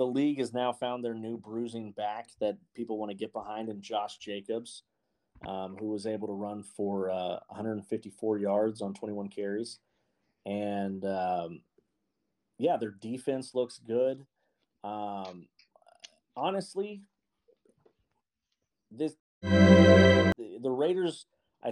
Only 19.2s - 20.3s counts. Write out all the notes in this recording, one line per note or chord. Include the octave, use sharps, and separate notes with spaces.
F#2 G3 E4 C5 G6 B6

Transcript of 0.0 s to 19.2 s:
league has now found their new bruising back that people want to get behind in Josh Jacobs, um, who was able to run for uh, 154 yards on 21 carries. And um, yeah, their defense looks good. Um, honestly, this